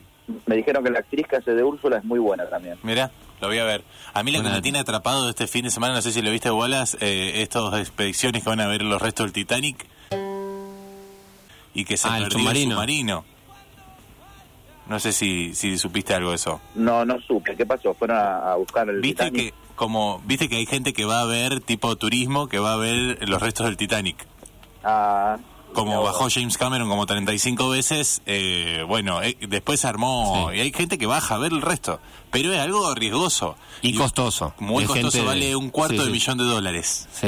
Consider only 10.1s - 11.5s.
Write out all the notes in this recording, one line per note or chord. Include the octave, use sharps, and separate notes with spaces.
G3